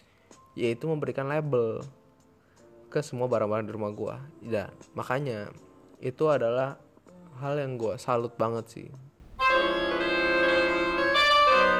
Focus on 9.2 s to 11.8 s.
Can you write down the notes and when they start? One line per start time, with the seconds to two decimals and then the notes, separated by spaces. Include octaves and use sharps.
9.40 C5
9.51 F3 G#3 C#4 E4 C#5
9.92 B4
9.99 C5
10.42 C#5
10.49 C5
10.98 C#5
11.14 D5
11.30 D5
11.47 F#3 B3 D#4 C5